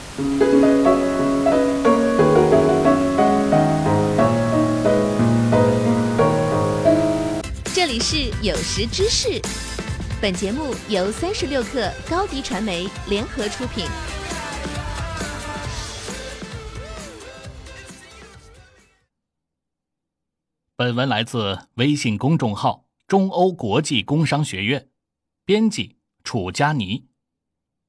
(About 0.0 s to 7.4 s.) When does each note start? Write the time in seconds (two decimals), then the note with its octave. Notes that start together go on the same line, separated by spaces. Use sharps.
0.18 C#3
0.41 G#4 B4
0.53 C#4
0.63 B4 D#5
0.85 F#3 C#5 E5
1.19 C#3
1.46 E5
1.51 C#4 B4 D#5
1.85 A#3 A#4 C#5
2.18 D#3 G#4 B4
2.35 F#4 A#4
2.51 F#2 E4 G#4
2.69 F#4
2.85 C#4 C#5 E5
3.18 G#3 D#5 F#5
3.52 D#3 D#5 F#5
3.86 G#2
4.18 A#2 C#5 E5
4.52 D#4
4.85 G#3 B4 D#5
5.19 A#2
5.52 G#2 B4 D#5
5.86 A#3
6.18 D#3 A#4 C#5
6.52 G#2
6.85 D#4 E4